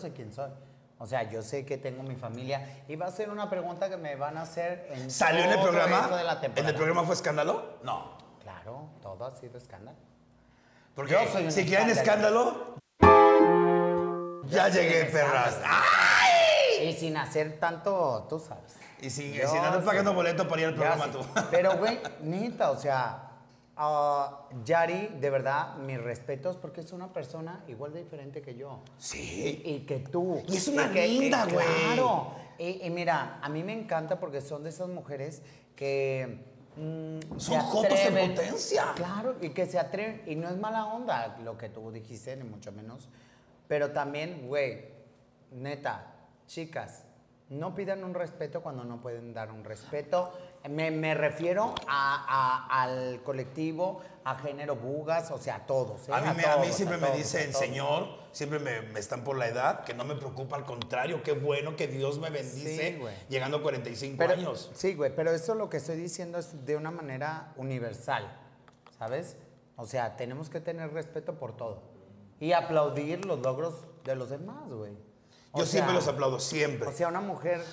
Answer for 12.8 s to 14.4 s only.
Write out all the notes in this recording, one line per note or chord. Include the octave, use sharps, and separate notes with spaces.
E4 G#4 C5 G#5 A5 D6
F3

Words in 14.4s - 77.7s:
ya llegué, perras. ¡Ay! Y sin hacer tanto, tú sabes. Y si, Yo si no estás pagando sí. boleto para ir al programa tú. Pero, güey, neta, o sea, ah, Yari, de verdad, mis respetos porque es una persona igual de diferente que yo. Sí. Y que tú. Y es una que- linda, güey. Claro. Y, y mira, a mí me encanta porque son de esas mujeres que. mm, Son jotos en potencia. Claro, y que se atreven. Y no es mala onda lo que tú dijiste, ni mucho menos. Pero también, güey, neta, chicas, no pidan un respeto cuando no pueden dar un respeto. Me, me refiero a- a- al colectivo, a género bugas, o sea, a todos. ¿eh? A mí, me- a mí todos, siempre me todos, dicen señor, siempre me, me están por la edad, que no me preocupa, al contrario, qué bueno que Dios me bendice Sí, llegando a 45 Pero- años. Sí, güey, pero eso lo que estoy diciendo es de una manera universal, ¿sabes? O sea, tenemos que tener respeto por todo y aplaudir los logros de los demás, güey. Yo siempre los aplaudo, siempre. O sea, una mujer